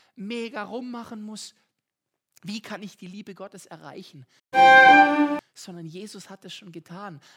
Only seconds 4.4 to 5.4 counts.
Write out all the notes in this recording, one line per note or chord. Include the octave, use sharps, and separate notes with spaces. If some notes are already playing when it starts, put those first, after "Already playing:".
C5 G5
D4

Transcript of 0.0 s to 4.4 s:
mega rummachen musst, wie kann ich die Liebe Gottes erreichen?